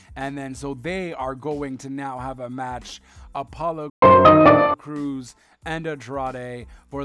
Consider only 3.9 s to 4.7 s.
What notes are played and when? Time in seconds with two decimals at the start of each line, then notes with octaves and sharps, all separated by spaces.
4.02 F#2 C5 C6
4.25 D#3 D#5 D#6
4.45 D4 D5 D6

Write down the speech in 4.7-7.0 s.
Crews and Andrade for